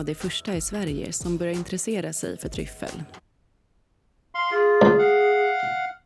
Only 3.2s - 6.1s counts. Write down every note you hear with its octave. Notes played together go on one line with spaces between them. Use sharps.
F5 C6
F4 G#4
C#2
F5 F#5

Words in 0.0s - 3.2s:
av de första i Sverige som börjar intressera sig för tryffel